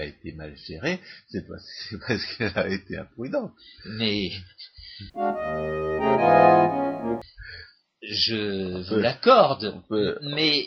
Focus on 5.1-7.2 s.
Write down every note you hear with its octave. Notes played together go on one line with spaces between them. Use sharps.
G#3 D4 F#4 F5
D#2 D#5
C3 A3 C#4 G#4 G5 A#5
G#2 E3 B3 F4 D#5 G#5
C#4
D2 A#2 A#3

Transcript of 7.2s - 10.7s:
je vous l'accorde. Mais